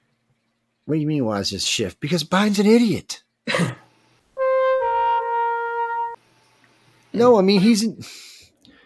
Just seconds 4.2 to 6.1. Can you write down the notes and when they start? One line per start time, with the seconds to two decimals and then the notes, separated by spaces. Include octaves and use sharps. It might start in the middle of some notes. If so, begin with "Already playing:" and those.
4.40 C5
4.81 A#4
5.21 A#4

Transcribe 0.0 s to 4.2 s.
what do you mean? Why is this shift? Because Biden's an idiot.